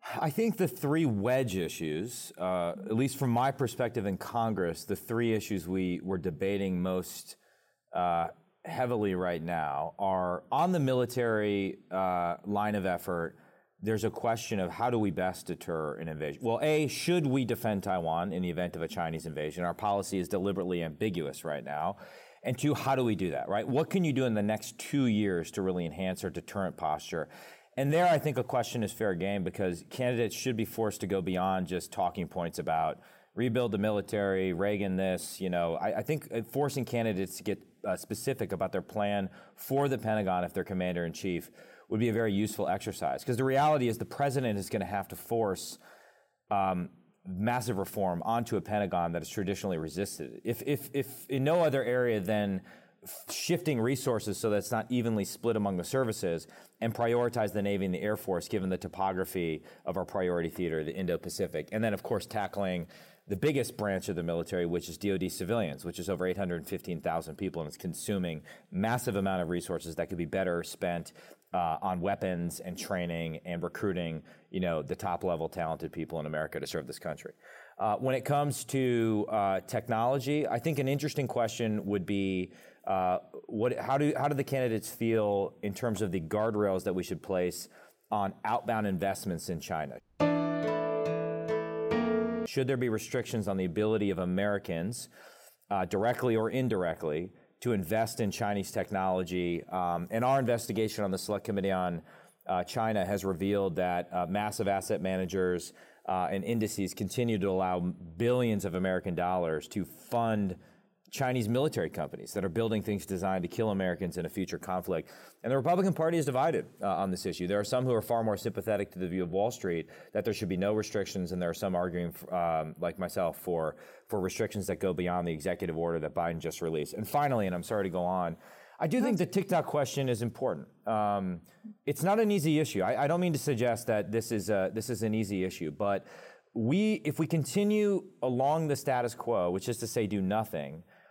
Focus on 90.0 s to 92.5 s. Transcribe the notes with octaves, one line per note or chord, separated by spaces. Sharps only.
E3 D4 D5
A3 E4
E3
A3 E4
F2 A#3 A#4